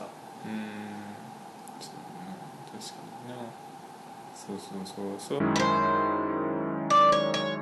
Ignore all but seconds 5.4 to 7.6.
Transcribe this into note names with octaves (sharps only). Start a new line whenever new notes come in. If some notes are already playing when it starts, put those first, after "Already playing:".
Already playing: F#2 D#3 G#3 C#4 E4
B4
C5
D5
C#5
C#5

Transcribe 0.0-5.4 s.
うん。確かに。なそうそうそう。